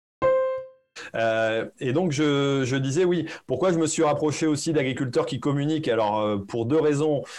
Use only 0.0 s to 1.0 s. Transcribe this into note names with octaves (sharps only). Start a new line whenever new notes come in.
C5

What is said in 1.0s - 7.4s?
Euh, et donc, je, disais, oui, pourquoi je me suis rapproché aussi d'agriculteurs qui communiquent? Alors, euh, pour deux raisons.